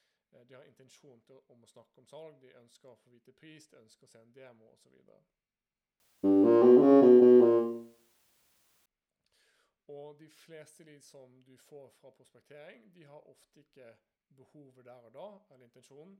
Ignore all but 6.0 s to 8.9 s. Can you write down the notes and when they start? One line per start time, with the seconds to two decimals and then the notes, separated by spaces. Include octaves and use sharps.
6.23 G2
6.44 A#2
6.63 B2
6.77 D3
6.81 C#3
7.02 B2
7.21 B2
7.41 A#2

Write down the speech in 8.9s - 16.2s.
Og de fleste leads som du får fra prospektering, de har ofte ikke behovet der og da, eller intensjonen.